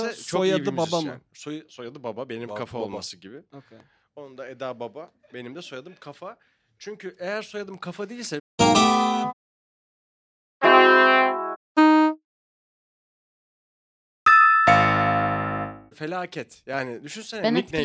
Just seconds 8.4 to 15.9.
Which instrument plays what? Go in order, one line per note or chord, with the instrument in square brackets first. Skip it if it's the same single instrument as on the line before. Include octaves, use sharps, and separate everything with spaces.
[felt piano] B1 G#2 [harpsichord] A#3 A#4 [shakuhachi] G5
[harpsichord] A3 G4 E5 [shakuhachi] B3 [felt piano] D6
[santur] G#3 E4 F#4 [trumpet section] C4
[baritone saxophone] D#4
[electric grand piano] D#6 [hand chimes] E6 A6
[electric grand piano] G#1 F5 C#7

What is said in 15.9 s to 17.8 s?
felaket. Yani düşünsene Ben nickname'i